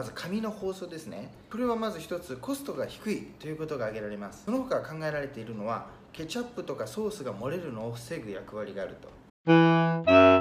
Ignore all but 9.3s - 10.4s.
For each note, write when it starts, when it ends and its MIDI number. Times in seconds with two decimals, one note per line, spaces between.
9.48 10.00 52
10.08 10.36 42
10.08 10.36 76